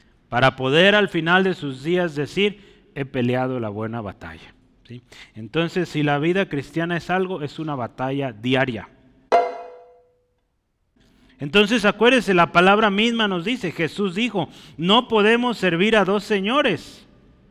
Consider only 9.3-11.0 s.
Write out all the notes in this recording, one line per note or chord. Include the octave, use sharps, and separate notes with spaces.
B4 F5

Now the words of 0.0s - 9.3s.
Para poder al final de sus días decir, he peleado la buena batalla. Entonces, si la vida cristiana es algo, es una batalla diaria.